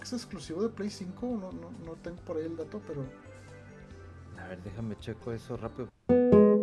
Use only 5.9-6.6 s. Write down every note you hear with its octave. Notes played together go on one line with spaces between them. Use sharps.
B3
G#3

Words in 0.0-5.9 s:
que es exclusivo de Play 5, no, no, tengo por ahí el dato, pero... A ver, déjame checo eso rápido.